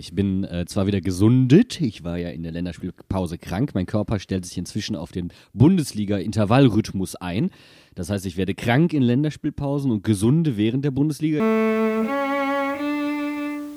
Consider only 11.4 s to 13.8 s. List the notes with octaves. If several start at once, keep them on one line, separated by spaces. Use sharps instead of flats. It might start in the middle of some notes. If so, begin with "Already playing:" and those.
Already playing: A3
C#4
D4